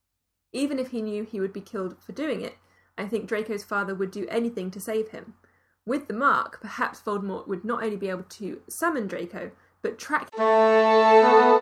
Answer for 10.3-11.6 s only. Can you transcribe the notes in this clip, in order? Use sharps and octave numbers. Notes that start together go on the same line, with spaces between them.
A3 A4
B3
B3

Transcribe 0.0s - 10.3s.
Even if he knew he would be killed for doing it, I think Draco's father would do anything to save him. With the mark, perhaps Voldemort would not only be able to summon Draco, but track